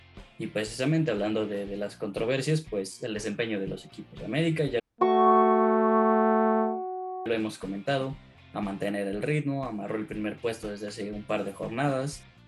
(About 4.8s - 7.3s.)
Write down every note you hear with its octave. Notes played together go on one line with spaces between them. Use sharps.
A3 F#4 C#6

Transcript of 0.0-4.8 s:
Y precisamente hablando de, las controversias, pues el desempeño de los equipos de América, ya